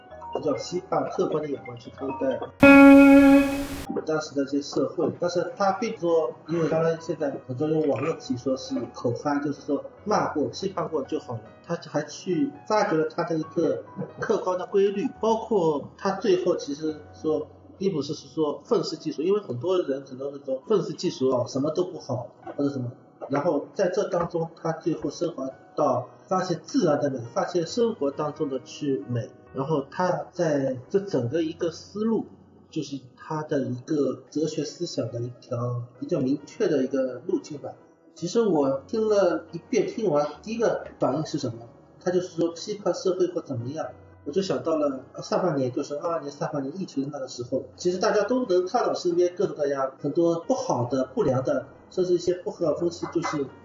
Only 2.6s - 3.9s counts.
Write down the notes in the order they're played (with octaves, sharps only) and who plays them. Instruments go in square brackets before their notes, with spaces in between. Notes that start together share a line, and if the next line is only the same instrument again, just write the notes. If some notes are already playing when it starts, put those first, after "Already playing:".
[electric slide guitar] C#4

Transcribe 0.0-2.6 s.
比较批判、客观的眼光去看待